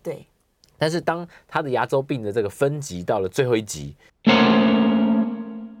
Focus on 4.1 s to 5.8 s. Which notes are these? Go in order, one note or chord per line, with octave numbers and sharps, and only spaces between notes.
A3 A#3 C#4 A#4 C5 F#5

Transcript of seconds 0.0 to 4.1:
对，但是当它的牙周病的这个分级到了最后一级。